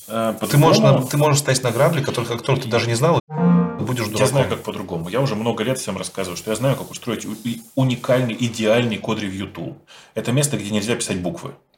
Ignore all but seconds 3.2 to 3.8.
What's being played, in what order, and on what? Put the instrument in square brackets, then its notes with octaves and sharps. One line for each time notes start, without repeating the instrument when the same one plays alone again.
[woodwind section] D#3
[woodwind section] F2 F3 [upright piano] A#3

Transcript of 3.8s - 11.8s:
и будешь дураком. Я знаю, как по-другому. Я уже много лет всем рассказываю, что я знаю, как устроить уникальный, идеальный код-ревью tool. Это место, где нельзя писать буквы.